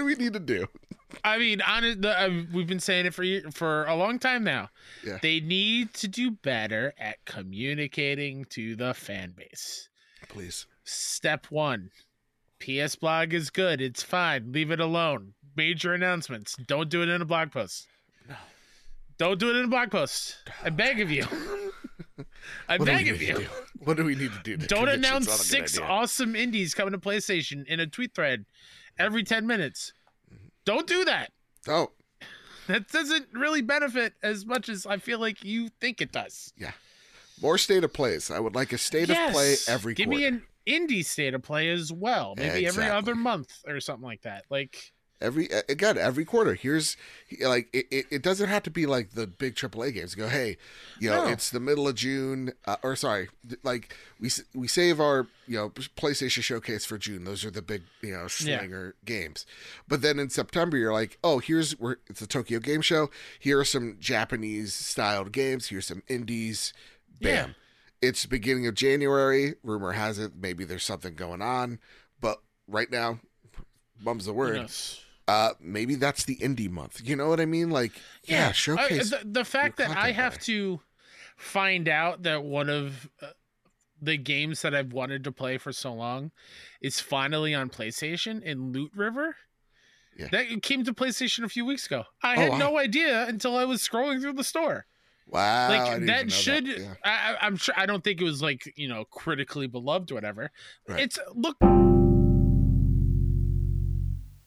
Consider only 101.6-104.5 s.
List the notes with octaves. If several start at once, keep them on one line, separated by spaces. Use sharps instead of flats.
F#1 B2 F3 G3 C4